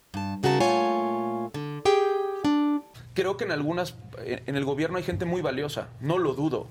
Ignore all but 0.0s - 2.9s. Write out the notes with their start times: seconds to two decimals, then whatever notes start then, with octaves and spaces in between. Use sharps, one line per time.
0.14 G2 A5
0.43 D#2 C#3 F#4 A#4 B4 A5
0.60 A#2 A3 F4 C#5 G#5
1.54 D3
1.85 G4 G#4 G5
2.45 D4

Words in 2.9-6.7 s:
creo que en algunas, en en el gobierno hay gente muy valiosa, no lo dudo.